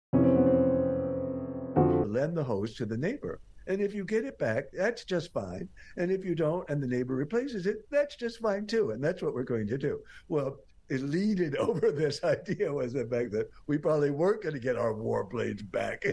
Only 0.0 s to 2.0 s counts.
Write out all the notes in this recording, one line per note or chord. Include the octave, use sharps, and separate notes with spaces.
F2 C3 E3 C#4
C4
B3
C4
F2 D3 F3 F#4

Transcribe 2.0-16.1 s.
lend the hose to the neighbor. And if you get it back, that's just fine. And if you don't and the neighbor replaces it, that's just fine too. And that's what we're going to do. Well, leading over this idea was the fact that we probably weren't going to get our war planes back